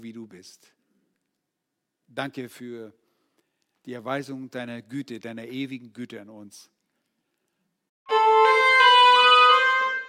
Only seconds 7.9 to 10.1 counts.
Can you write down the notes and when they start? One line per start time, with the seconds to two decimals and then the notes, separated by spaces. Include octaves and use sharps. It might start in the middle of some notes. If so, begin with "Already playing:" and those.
8.08 A4 C6
8.44 C5
8.80 B4 B5
9.16 D#6
9.50 C5 C6